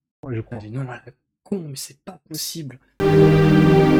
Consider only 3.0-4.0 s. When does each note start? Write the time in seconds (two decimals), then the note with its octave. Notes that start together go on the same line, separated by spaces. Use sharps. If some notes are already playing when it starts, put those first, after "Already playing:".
Already playing: G2 D#3 G4
3.23 G4
3.57 F2 D#3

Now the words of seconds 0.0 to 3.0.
Ouais, je crois. nom à la con, mais c'est pas possible.